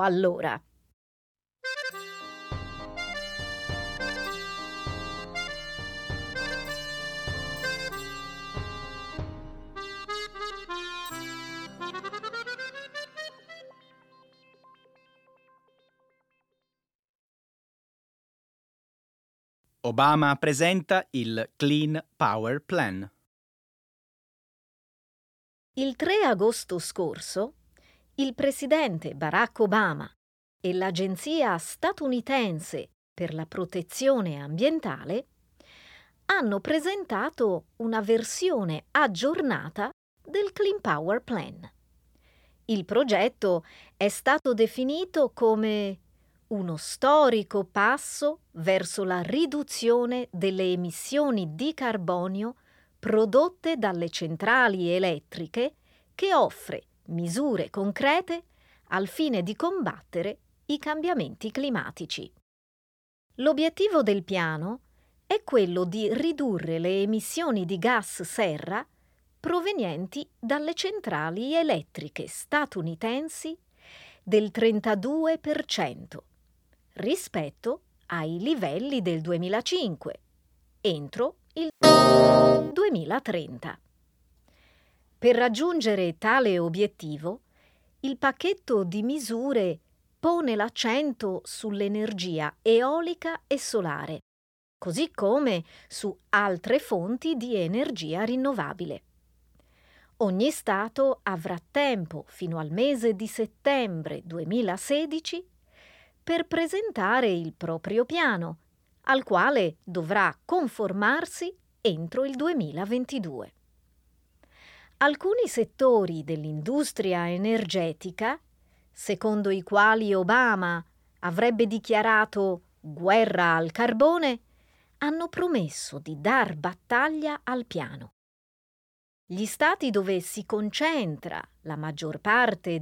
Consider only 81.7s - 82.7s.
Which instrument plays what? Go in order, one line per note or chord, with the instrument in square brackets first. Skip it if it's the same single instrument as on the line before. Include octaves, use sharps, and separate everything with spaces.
[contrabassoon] D#2 [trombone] C3 [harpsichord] D#4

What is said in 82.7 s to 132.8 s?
2030. Per raggiungere tale obiettivo, il pacchetto di misure pone l'accento sull'energia eolica e solare, così come su altre fonti di energia rinnovabile. Ogni Stato avrà tempo fino al mese di settembre 2016 per presentare il proprio piano, al quale dovrà conformarsi entro il 2022. Alcuni settori dell'industria energetica, secondo i quali Obama avrebbe dichiarato guerra al carbone, hanno promesso di dar battaglia al piano. Gli stati dove si concentra la maggior parte